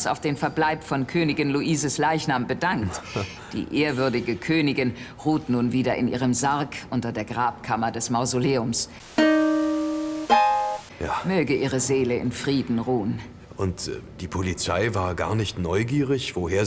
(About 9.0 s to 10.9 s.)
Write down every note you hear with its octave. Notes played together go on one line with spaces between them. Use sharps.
D#4 D5
C5 D#5 G#5 A5